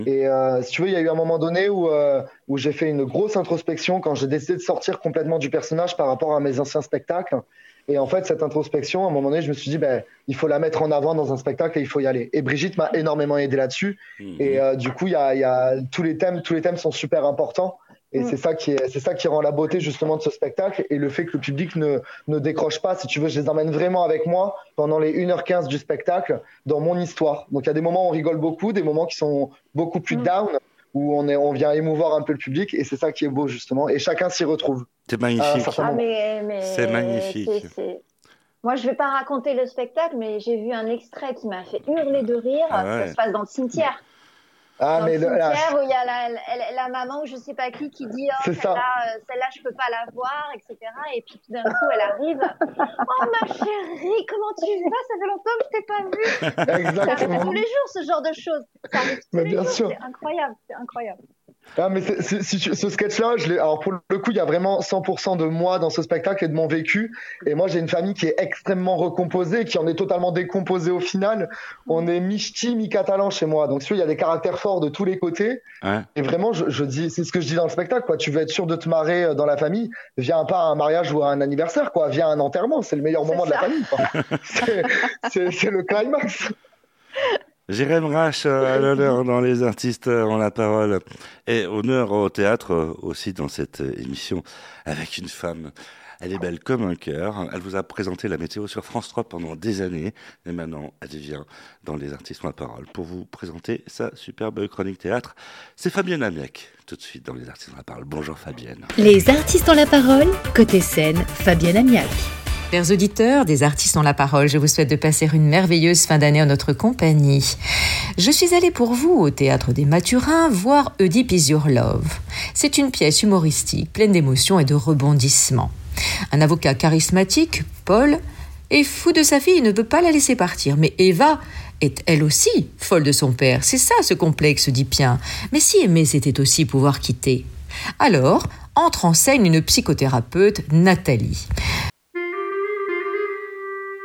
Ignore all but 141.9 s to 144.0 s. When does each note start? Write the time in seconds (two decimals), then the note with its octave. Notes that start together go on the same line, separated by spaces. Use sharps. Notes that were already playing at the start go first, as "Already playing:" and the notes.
142.15 F4
142.33 G4
142.51 G4
142.64 G#4
142.76 G4
142.88 F4
143.00 G4
143.13 G#4
143.26 G4